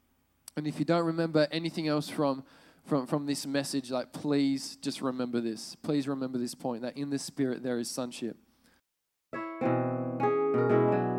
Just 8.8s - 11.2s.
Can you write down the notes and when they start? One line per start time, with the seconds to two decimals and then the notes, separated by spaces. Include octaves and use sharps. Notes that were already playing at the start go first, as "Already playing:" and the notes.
9.33 E4 C#5 E5
9.61 B2 E3 C4
10.20 C#4 G#4
10.54 B2 A#4
10.69 B2 G#3 E4
10.88 F#3 D4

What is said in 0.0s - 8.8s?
And if you don't remember anything else from, from, from this message, like please just remember this. Please remember this point that in the Spirit, there is sonship.